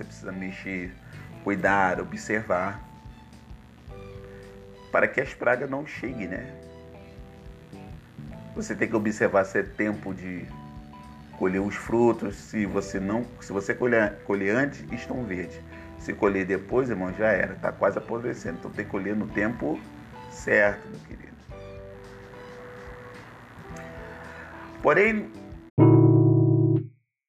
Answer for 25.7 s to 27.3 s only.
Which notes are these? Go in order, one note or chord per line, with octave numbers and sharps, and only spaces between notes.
A#2 D3 D#4 E4 F#4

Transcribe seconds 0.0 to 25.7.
precisa mexer, cuidar, observar, para que as pragas não cheguem, né? Você tem que observar se é tempo de colher os frutos, se você não, se você colher, colher antes, estão verdes. Se colher depois, irmão, já era, está quase apodrecendo. Então tem que colher no tempo certo, meu querido. Porém,